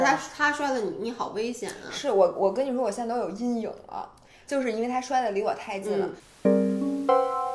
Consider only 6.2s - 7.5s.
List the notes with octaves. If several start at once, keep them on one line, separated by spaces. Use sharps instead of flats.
G3 C4 G#4 A#4 D5
C#4
B4 C5 F#5 G5 C6 E6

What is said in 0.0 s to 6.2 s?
他他摔了你，你好危险啊！是我我跟你说，我现在都有阴影了，就是因为他摔的离我太近了。